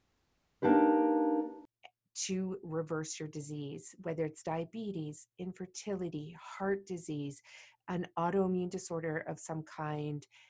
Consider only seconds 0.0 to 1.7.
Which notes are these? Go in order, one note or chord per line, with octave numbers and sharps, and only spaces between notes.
A#3 D4 D#4 G4 B4